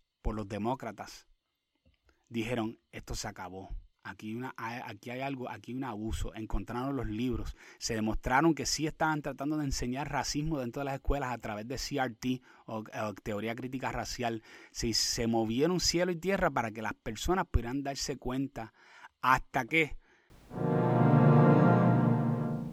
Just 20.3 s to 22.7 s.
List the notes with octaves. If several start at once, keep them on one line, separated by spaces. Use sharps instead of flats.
B2 D3 D#3 F3 G#3 A#3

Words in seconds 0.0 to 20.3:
por los demócratas dijeron, esto se acabó. Aquí, una, aquí hay algo, aquí hay un abuso. Encontraron los libros. Se demostraron que sí estaban tratando de enseñar racismo dentro de las escuelas a través de CRT o, teoría crítica racial. Se, se movieron cielo y tierra para que las personas pudieran darse cuenta hasta que